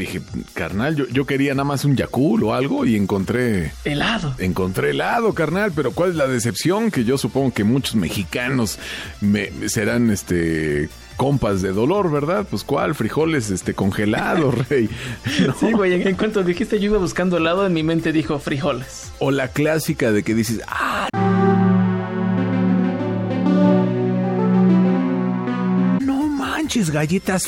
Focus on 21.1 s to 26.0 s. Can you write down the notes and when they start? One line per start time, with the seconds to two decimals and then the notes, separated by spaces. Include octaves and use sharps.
21.13 A2 F#3 G4
22.37 A2 F#3 C4
22.53 C4
22.68 B3
22.78 B3
22.84 C4
22.99 D4
23.30 C4
23.46 D4
23.61 B2 F#3
24.23 G4
24.39 A4
24.54 G4
24.69 E4
24.85 B2 F#3 C4
25.47 B3
25.78 C4